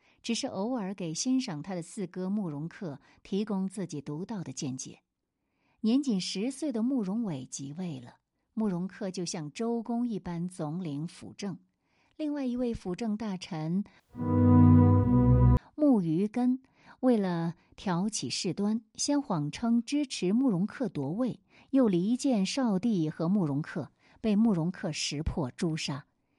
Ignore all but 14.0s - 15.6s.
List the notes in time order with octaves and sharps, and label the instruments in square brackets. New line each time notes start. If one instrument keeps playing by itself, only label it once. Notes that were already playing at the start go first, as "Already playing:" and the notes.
[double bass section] G2 D#3 B3
C2 B2 B3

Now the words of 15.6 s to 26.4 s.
慕余根，为了挑起事端，先谎称支持慕容恪夺位，又离间少帝和慕容恪，被慕容恪识破诛杀。